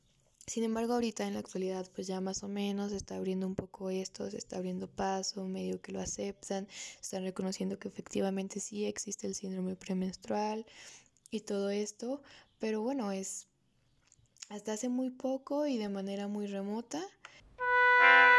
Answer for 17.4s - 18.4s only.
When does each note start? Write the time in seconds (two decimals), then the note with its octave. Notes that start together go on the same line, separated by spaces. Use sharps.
17.60 B4
17.98 C4 F4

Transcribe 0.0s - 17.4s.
Sin embargo, ahorita en la actualidad, pues ya más o menos se está abriendo un poco esto, se está abriendo paso, medio que lo aceptan, están reconociendo que efectivamente sí existe el síndrome premenstrual y todo esto, pero bueno, es hasta hace muy poco y de manera muy remota,